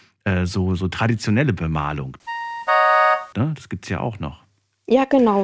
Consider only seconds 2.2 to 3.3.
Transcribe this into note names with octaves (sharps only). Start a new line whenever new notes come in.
A#5
C#5 D#5 F#5 A#5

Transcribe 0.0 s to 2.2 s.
äh, so, so traditionelle Bemalung.